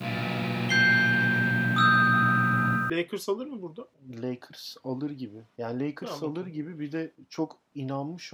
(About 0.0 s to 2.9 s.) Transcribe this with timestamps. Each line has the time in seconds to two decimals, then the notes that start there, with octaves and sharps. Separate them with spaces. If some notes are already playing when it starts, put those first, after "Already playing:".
0.01 B1 A#2
0.69 G6 C7 G7
1.76 D#6 E6 G6